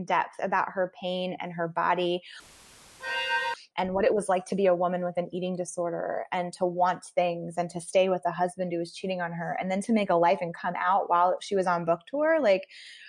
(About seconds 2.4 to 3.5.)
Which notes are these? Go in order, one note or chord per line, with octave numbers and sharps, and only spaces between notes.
B4 C5 A#5 G6 A#6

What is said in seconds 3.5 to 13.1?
and what it was like to be a woman with an eating disorder and to want things and to stay with a husband who was cheating on her and then to make a life and come out while she was on book tour. Like